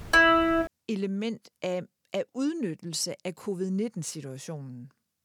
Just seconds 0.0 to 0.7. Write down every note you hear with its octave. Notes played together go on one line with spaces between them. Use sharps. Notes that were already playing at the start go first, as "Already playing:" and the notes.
E4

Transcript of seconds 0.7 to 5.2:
element af, af udnyttelse af covid-19-situationen.